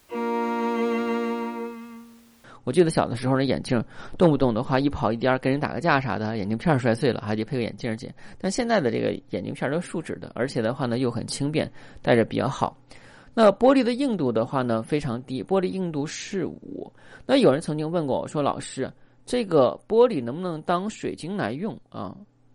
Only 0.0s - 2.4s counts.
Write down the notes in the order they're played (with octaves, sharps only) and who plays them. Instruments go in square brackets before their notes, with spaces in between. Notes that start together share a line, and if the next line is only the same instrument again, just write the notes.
[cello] A#3 [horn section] D4 F4 A#4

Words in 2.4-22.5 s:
我记得小的时候，那眼镜动不动的话，一跑一颠跟人打个架啥的，眼镜片摔碎了，还得配个眼镜去。但现在的这个眼镜片都树脂的，而且的话呢又很轻便，戴着比较好。那玻璃的硬度的话呢非常低，玻璃硬度是五。那有人曾经问过我说：“老师，这个玻璃能不能当水晶来用啊？”